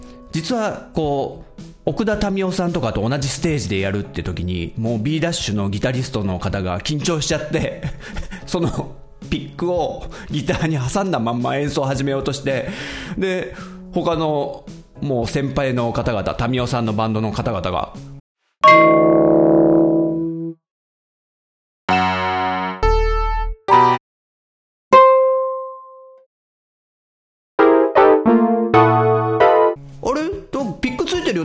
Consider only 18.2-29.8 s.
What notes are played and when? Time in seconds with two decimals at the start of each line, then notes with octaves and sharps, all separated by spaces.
18.64 D2 E3 D#5 C#6 C7
21.89 F#2 F#5 E7
22.83 D#1 A4
23.68 B2 G4 D5 A#5 B5
24.93 C5
27.59 E4 G4 G#4 A#4 C5
27.95 D#4 G4 A4 B4 C#5 D#5
28.26 A3 A#3 F4
28.74 A#2 E4 A4 F#5 C#6 D#6
29.40 F4 G4 A4 B4 D#5 B5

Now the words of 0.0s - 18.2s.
実はこう、奥田民生さんとかと同じステージでやるって時に、もう B ダッシュのギタリストの方が緊張しちゃって そのピックをギターに挟んだまんま演奏を始めようとして、で、他のもう先輩の方々、タミオさんのバンドの方々が、